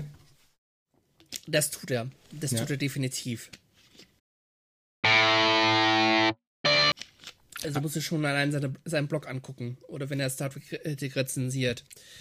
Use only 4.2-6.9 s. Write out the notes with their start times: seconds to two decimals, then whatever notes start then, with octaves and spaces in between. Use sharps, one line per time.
5.05 A2
6.65 D2 D5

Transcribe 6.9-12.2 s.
Also musst du schon allein seine, seinen Blog angucken. Oder wenn er Star Trek rezensiert.